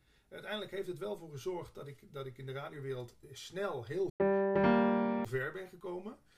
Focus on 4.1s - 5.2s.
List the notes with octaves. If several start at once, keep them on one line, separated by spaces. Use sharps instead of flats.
G3
G3
A#3